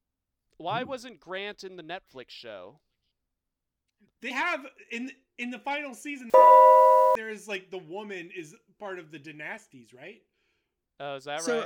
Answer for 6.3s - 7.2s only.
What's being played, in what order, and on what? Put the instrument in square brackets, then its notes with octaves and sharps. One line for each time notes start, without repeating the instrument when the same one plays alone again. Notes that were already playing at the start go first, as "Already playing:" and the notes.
[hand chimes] C5 D#5 B5